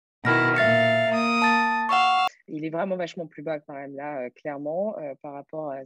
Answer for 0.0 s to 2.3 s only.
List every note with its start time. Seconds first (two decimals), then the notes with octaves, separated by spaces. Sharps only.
0.25 B2 D#3 E4 F6 A#6
0.56 A#2 E5 F5 A6 C#7
1.11 A#3 D#6
1.42 A5 A6
1.89 F5 F#5 C#6 E6